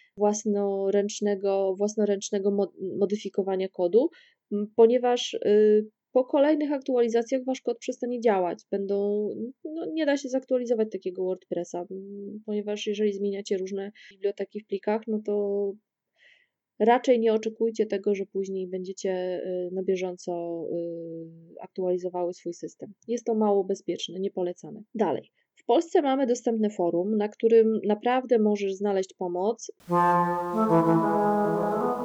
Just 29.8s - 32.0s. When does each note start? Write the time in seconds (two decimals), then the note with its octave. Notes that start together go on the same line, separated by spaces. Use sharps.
29.88 F3
30.53 A3
30.69 E3
30.85 E3
31.01 G#3
31.45 E3
31.54 F3
31.63 G#3
31.72 A3
31.81 B3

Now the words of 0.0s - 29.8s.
własnoręcznego, własnoręcznego modyfikowania kodu? Ponieważ y, po kolejnych aktualizacjach wasz kod przestanie działać. Będą, no nie da się zaktualizować takiego WordPressa, ponieważ jeżeli zmieniacie różne biblioteki w plikach, no to raczej nie oczekujcie tego, że później będziecie y, na bieżąco y, aktualizowały swój system. Jest to mało bezpieczne, nie polecane. Dalej. W Polsce mamy dostępne forum, na którym naprawdę możesz znaleźć pomoc.